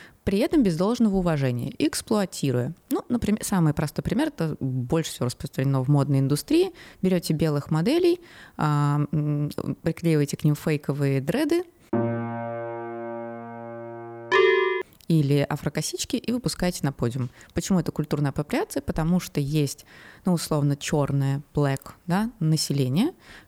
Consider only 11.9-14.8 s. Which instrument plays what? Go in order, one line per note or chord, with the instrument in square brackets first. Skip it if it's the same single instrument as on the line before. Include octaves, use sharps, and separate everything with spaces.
[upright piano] A#2
[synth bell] F#4 G4 A4